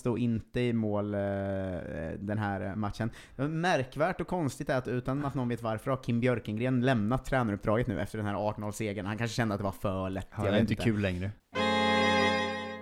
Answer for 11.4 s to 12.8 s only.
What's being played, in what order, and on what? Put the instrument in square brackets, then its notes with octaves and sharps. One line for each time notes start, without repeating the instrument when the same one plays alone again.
[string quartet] F#2 A3 G#4 C5 G#5 A#6